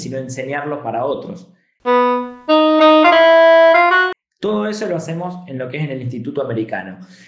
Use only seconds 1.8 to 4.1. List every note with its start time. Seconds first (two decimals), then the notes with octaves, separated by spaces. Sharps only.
1.86 B3
2.49 D#4
2.80 D#4
3.04 F4
3.12 E4
3.74 F4
3.90 F#4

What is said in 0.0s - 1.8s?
sino enseñarlo para otros.